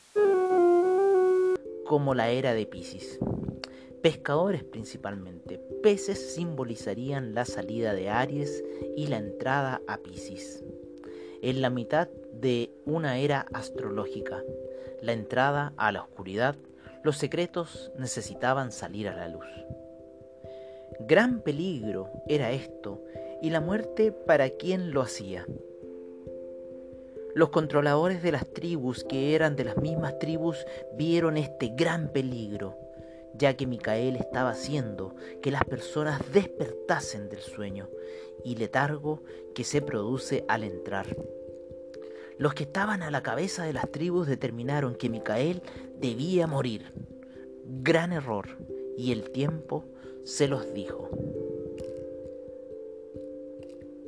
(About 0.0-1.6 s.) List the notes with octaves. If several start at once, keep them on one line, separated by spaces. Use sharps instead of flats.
G#4
G4
F#4
F#4
F4
F#4
G4
F#4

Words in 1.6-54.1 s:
como la era de Pisces. Pescadores principalmente. Peces simbolizarían la salida de Aries y la entrada a Pisces. En la mitad de una era astrológica, la entrada a la oscuridad, los secretos necesitaban salir a la luz. Gran peligro era esto y la muerte para quien lo hacía. Los controladores de las tribus que eran de las mismas tribus vieron este gran peligro ya que Micael estaba haciendo que las personas despertasen del sueño y letargo que se produce al entrar. Los que estaban a la cabeza de las tribus determinaron que Micael debía morir. Gran error, y el tiempo se los dijo.